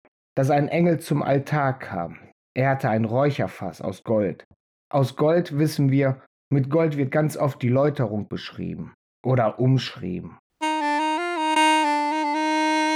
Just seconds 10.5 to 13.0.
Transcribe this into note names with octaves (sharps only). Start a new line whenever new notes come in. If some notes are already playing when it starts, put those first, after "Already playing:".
D#4
D4
D#4
F4
D#4
D#4
D4
D#4
D4
D#4